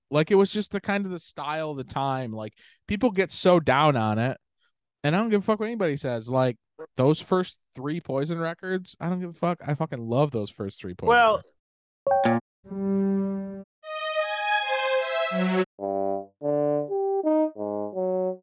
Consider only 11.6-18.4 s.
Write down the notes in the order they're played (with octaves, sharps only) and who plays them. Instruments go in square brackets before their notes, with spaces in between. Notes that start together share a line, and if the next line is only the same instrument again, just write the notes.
[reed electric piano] C#5 G5
[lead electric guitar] A#2
[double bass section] G3
[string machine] D#5
G#5
C5
E5
F#3
[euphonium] G2
D3
G4
D#4
G#2
F#3